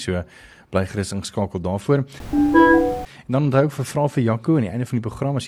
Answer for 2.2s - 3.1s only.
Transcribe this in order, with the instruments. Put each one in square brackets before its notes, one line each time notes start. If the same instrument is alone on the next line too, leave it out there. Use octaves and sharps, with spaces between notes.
[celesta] D4
[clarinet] E4 [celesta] B4
[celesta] F#5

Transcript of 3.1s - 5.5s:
En dan onthou ek vir vra vir Jaco aan die einde van die program as